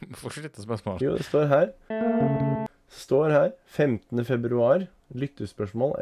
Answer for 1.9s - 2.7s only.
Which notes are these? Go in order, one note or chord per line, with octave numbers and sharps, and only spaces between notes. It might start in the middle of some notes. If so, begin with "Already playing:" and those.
Already playing: A3
A#3
C#3
C#3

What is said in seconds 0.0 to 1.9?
Dette spørsmålet? Jo, det står her.